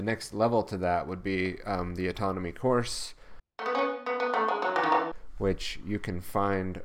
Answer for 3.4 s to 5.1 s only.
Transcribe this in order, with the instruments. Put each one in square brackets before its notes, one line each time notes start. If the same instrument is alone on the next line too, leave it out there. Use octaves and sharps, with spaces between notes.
[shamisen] A3
B3
C#4
B3
B3
B3
A3
G#3
F#3
E3
D#3
E3